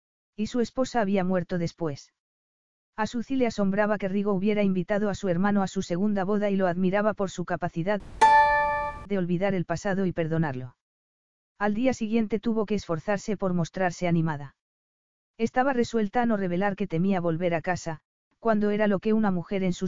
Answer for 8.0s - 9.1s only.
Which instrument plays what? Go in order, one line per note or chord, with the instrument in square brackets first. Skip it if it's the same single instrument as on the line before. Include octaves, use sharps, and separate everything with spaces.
[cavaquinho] D5 A5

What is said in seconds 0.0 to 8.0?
Y su esposa había muerto después. A Suzy le asombraba que Rigo hubiera invitado a su hermano a su segunda boda y lo admiraba por su capacidad